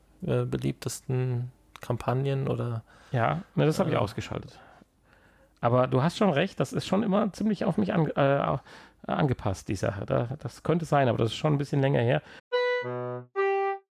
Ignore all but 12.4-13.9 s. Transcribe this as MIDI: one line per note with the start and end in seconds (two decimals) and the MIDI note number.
12.53 12.79 71
12.84 13.18 47
13.36 13.70 67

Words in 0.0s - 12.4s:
äh, beliebtesten Kampagnen oder. Ja, ne, das habe ich äh, ausgeschaltet. Aber du hast schon recht, das ist schon immer ziemlich auf mich an, äh, angepasst, die Sache. Da, das könnte sein, aber das ist schon ein bisschen länger her.